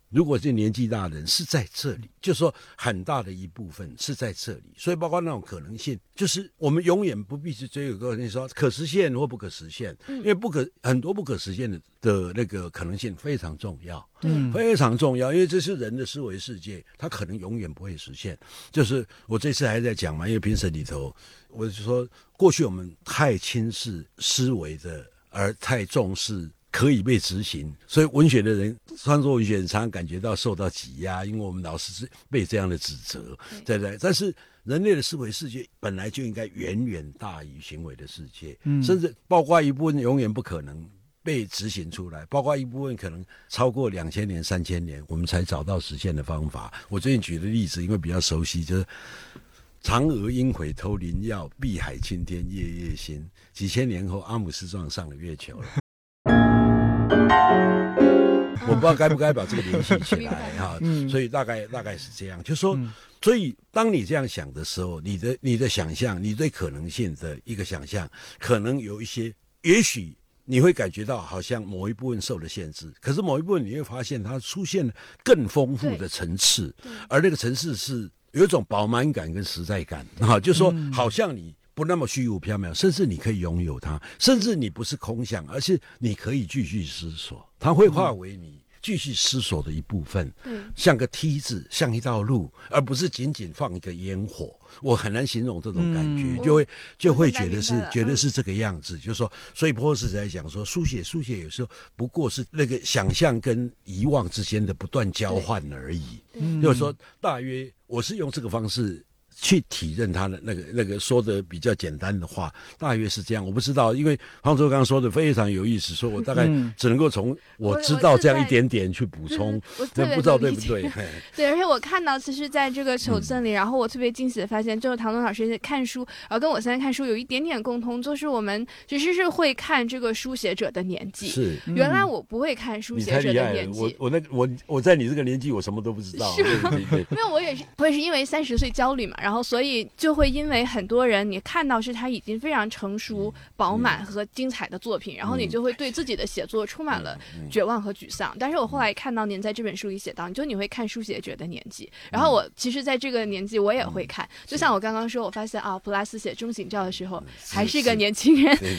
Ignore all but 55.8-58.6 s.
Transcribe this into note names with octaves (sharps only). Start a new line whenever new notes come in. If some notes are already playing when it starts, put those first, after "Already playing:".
D1 A#1 A#3 G#6
G2 A#2 G#4 D5 F#6 G6
F5 F#5 A5 C6 G6 A#6
F#3 E4 G#4
G3 C#4 F4 G#4 C5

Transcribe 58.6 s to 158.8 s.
我不知道该不该把这个联系起来哈。所以大概大概是这样，就说，所以当你这样想的时候，你的你的想象，你对可能性的一个想象，可能有一些，也许。你会感觉到好像某一部分受了限制，可是某一部分你会发现它出现了更丰富的层次，而那个层次是有一种饱满感跟实在感，哈，就说好像你不那么虚无缥缈，甚至你可以拥有它，甚至你不是空想，而是你可以继续思索，它会化为你。继续思索的一部分，嗯像个梯子，像一道路，而不是仅仅放一个烟火。我很难形容这种感觉，就会就会觉得是觉得是这个样子。就是说，所以波斯在讲说，书写书写有时候不过是那个想象跟遗忘之间的不断交换而已。就是说，大约我是用这个方式。去体认他的那个那个说的比较简单的话，大约是这样。我不知道，因为方舟刚说的非常有意思，说我大概只能够从我知道这样一点点去补充，我不知道对不对？对，而且我看到，其实在这个手册里，然后我特别惊喜的发现，就是唐东老师看书，然后跟我现在看书有一点点共通，就是我们其实是会看这个书写者的年纪。是，原来我不会看书写者的年纪。我我那我我在你这个年纪，我什么都不知道。是吗？因为我也是，我也是因为三十岁焦虑嘛，然后所以就会因为很多人你看到是他已经非常成熟、饱满和精彩的作品，然后你就会对自己的写作充满了绝望和沮丧。但是我后来看到您在这本书里写到，就你会看书写者的年纪，然后我其实在这个年纪我也会看，就像我刚刚说，我发现啊，普拉斯写《中醒照》的时候还是一个年轻人，